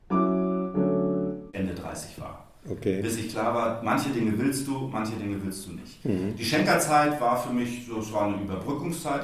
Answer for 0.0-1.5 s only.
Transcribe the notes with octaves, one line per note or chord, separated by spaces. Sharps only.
F#3 C#4 E4 D6
D3 F#3 A3 C#4